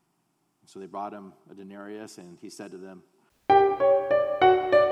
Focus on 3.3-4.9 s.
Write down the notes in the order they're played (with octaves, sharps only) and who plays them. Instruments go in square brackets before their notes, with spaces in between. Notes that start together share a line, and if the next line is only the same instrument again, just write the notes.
[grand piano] G4 G5
C#5
D5
F#4 F#5
D5